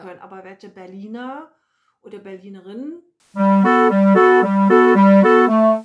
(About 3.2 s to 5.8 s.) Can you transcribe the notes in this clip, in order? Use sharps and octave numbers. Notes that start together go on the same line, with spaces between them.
G3
B3 F#4 A4
G3
B3 F#4 A4
G3
B3 F#4 A4
G3
B3 F#4 A4
A3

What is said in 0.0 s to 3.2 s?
können. Aber welche Berliner oder Berlinerinnen,